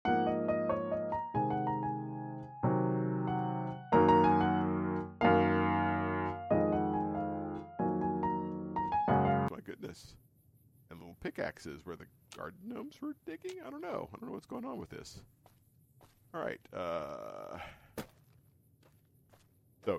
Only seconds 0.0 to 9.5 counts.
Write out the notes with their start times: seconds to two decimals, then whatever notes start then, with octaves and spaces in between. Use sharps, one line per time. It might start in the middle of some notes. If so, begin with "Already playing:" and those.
0.05 G#2 F3 A#3 F#5
0.27 D#5
0.48 D#5
0.69 C#5
0.91 D#5
1.12 A#5
1.34 C3 D#3 G#3 G#5
1.50 F#5
1.67 A#5
1.83 G#5
2.63 C3 D#3 F#3
3.27 F#5
3.92 F#2 D#3 F#3 A#3 A#5
4.09 A#5
4.24 G#5
4.41 F#5
5.21 F#2 D#3 A#3 F5
6.51 F2 D#3 G#3 D#5
6.72 F#5
6.94 G#5
7.15 F5
7.79 F2 D#3 F#3 A#3 G#5
8.01 G#5
8.23 A#5
8.76 A#5
8.92 G#5
9.08 F#2 C#3 G#3 F#5
9.25 F5